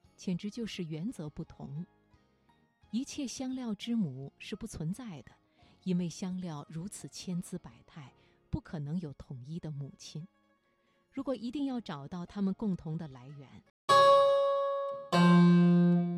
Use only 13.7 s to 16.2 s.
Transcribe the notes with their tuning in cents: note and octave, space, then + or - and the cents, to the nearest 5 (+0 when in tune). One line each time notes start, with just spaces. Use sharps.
G#4 +0 C#5 +5
F3 +0 C5 +0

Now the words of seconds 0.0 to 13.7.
简直就是原则不同。一切香料之母是不存在的，因为香料如此千姿百态，不可能有统一的母亲。如果一定要找到它们共同的来源，